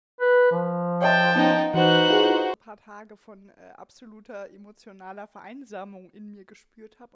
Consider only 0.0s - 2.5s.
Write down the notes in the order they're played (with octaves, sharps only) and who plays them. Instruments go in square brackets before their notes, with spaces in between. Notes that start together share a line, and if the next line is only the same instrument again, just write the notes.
[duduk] B4
F3
[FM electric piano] C#5 D#5 E5 [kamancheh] G5 A5
[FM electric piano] B3 C#4 F#5 [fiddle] D#4
[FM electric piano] E3 [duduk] D#4 [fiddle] F#4 C5 [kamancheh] B4 F#6
[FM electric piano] E4 F4 G#4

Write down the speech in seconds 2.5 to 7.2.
paar Tage von äh, absoluter emotionaler Vereinsamung in mir gespürt habe